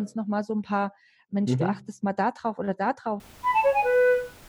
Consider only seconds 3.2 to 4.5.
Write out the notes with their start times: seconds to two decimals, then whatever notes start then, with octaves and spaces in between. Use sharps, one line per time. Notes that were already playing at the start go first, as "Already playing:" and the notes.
3.44 B5
3.54 A5
3.64 C#5
3.74 G#5
3.84 B4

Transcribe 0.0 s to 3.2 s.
uns nochmal so ein paar, Mensch, mhm. du achtest mal da drauf oder da drauf.